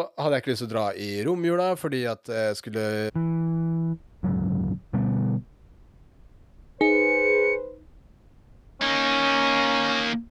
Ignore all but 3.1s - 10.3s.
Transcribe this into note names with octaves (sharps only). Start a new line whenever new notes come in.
E3
D1 G1 C#2 F#3
B2 D3 G3 B3
D#4 G#4 B4 C5 C#7
A#3 C#4 D#4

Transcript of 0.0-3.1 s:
hadde jeg ikke lyst til å dra i romjula, fordi at det skulle